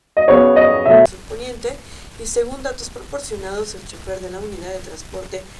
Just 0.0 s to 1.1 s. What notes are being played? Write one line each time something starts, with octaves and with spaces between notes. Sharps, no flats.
D#5
C#3 F#3 B3 C#5
D#5
B2 F#3 A3 E5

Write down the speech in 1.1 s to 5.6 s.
surponiente y según datos proporcionados el chofer de la unidad de transporte